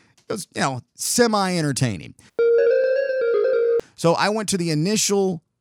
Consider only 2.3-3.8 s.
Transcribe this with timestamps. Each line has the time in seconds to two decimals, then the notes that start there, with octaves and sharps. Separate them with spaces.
2.39 A#4
2.58 C#5
2.67 A#4
2.71 C5
2.84 C5
2.96 C#5
3.09 C5
3.21 A#4
3.34 G#4
3.44 C5
3.53 A#4